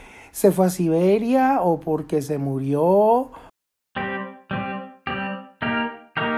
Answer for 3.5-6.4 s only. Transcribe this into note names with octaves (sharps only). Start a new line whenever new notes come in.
G3 C4 G4
G3 C4 G4
G3 C4 G4
A#3 D#4 G4 A#4
A#3 D#4 G4 A#4